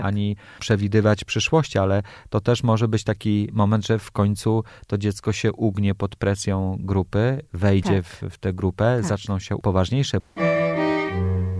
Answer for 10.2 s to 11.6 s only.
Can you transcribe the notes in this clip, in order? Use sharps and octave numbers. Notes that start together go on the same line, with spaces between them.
E3 D5
D#4 G4
F#2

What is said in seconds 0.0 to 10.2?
ani przewidywać przyszłości, ale to też może być taki moment, że w końcu to dziecko się ugnie pod presją grupy, wejdzie tak. w, w tę grupę, tak. zaczną się poważniejsze